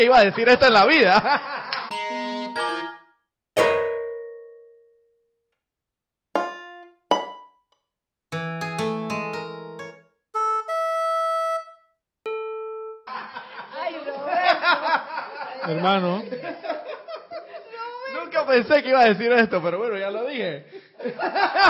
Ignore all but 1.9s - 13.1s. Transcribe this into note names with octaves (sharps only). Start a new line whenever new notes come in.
G#3 A#5 B5 F#7
B3
F3 A#4 D#5 G#5 D6 G#6 G7
E4 G#6
A#4 B4 C#5 D#5
F4
B5
E3
G#4
A3
G#3
A#4
C#5
A4
E5
A4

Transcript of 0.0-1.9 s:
iba a decir esto en la vida.